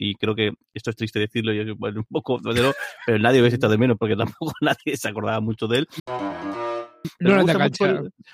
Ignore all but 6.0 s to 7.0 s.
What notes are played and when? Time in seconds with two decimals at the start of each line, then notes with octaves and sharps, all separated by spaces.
6.07 B2
6.19 G2
6.30 E2
6.42 G2
6.53 A#2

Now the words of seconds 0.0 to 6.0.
y creo que esto es triste decirlo, y bueno, un poco pero, pero nadie hubiese estado de menos, porque tampoco nadie se acordaba mucho de él.